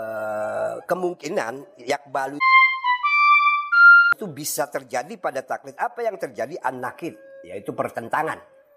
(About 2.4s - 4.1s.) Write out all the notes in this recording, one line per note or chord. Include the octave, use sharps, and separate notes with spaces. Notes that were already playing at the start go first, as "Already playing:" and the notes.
Already playing: C6
B5
D6
F6